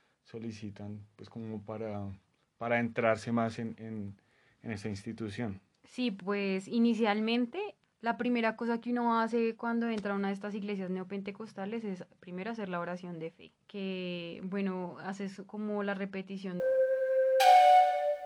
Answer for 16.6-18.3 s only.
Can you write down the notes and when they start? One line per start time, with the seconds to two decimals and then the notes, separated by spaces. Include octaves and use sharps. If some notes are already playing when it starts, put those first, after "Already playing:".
Already playing: C5
17.40 G5
17.44 D5 F#5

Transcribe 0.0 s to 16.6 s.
solicitan, pues como para, para entrarse más en, en, en esa institución. Sí, pues inicialmente la primera cosa que uno hace cuando entra a una de estas iglesias neopentecostales es primero hacer la oración de fe, que bueno, haces como la repetición